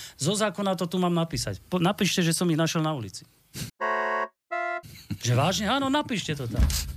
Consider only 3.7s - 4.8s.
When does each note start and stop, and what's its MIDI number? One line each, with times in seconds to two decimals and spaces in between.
3.81 4.23 57
3.81 4.23 66
3.81 4.23 72
3.81 4.23 73
3.81 4.23 82
3.81 4.23 83
4.52 4.77 65
4.52 4.77 76
4.52 4.77 77
4.52 4.77 88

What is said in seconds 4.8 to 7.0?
že vážne? Áno, napíšte to tam.